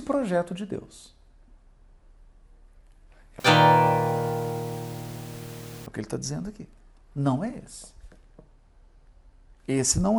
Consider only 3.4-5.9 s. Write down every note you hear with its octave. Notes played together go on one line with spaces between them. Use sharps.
A#2 D#3 B4 D5 G5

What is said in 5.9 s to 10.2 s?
o que ele está dizendo aqui. Não é esse. Esse não